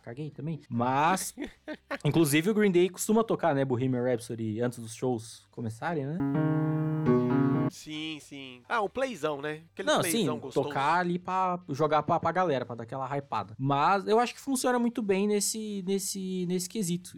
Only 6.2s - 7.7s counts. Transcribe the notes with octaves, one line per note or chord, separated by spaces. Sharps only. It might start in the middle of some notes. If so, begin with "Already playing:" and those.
Already playing: C#3
D#3
B2
C#3
D#3